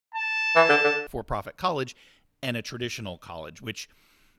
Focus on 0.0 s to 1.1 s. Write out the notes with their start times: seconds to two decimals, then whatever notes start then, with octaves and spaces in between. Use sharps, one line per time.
0.14 A5
0.56 E3
0.69 D3
0.84 D3